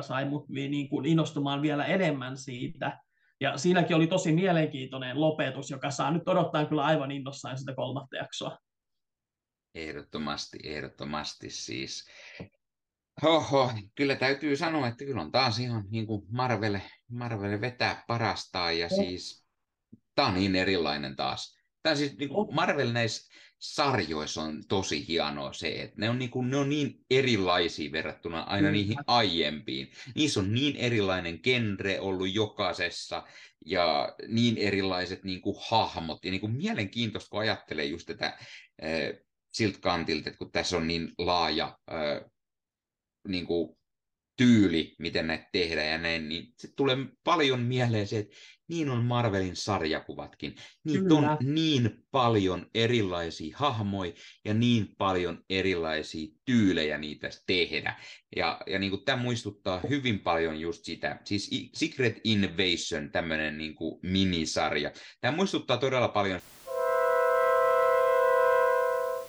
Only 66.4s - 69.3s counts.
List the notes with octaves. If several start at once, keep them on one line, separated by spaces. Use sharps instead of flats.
B4 C5 E5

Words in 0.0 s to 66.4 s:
sai mut niinku, innostumaan vielä enemmän siitä. Ja siinäkin oli tosi mielenkiintoinen lopetus, joka saa nyt odottaa kyllä aivan innossaan sitä kolmatta jaksoa. Ehdottomasti, ehdottomasti siis. Oho, kyllä täytyy sanoa, että kyllä on taas ihan niin kuin Marvel, Marvel vetää parastaan ja siis tämä on niin erilainen taas. Tämä siis niin kuin Marvel näissä sarjoissa on tosi hienoa se, että ne on, niin, kuin, ne on niin erilaisia verrattuna aina niihin aiempiin. Niissä on niin erilainen genre ollut jokaisessa ja niin erilaiset niin kuin, hahmot. Ja niin kuin, mielenkiintoista, kun ajattelee just tätä äh, siltä kantilta, että kun tässä on niin laaja äh, niin kuin, tyyli, miten näitä tehdään ja näin, niin se tulee paljon mieleen se, että niin on Marvelin sarjakuvatkin. Niitä Kyllä. on niin paljon erilaisia hahmoja ja niin paljon erilaisia tyylejä niitä tehdä. Ja, ja niin kuin tämä muistuttaa hyvin paljon just sitä, siis Secret Invasion, tämmöinen niin kuin minisarja. Tämä muistuttaa todella paljon